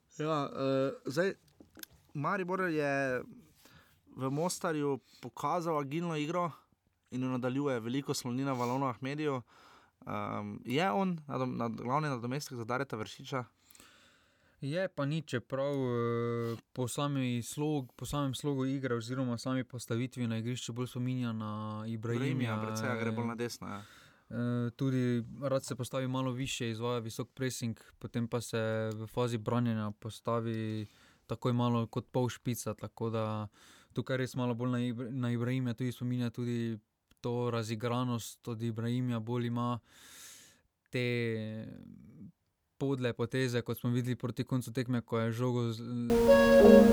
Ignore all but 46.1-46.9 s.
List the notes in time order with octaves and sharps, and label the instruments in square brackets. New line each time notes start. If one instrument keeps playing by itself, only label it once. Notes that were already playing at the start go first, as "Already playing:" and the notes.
Already playing: [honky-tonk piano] A#3
[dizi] C#5
[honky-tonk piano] G#3
[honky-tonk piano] A#3 [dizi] C#5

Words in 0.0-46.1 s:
Ja, uh, zdaj, Maribor je v Mostarju pokazal agilno igro in jo nadaljuje veliko slonina v Alonu Ahmediju. Um, je on nad, nad, glavni nadomestek za Dareta Vršiča? Je pa ni, čeprav eh, po, slog, po samem slogu igre, oziroma sami postavitvi na igrišču, bolj spominja na Ibrahima. Ja, predvsem gre bolj na desno. Ja. Eh, tudi rad se postavi malo više, izvaja visok pressing, potem pa se v fazi branjenja postavi tako malo kot pol špica. Tako da tukaj res malo bolj na Ibrahima, tudi spominja tudi to razigranost od Ibrahima, bolj ima te podle poteze, kot smo videli proti koncu tekme, ko je žogo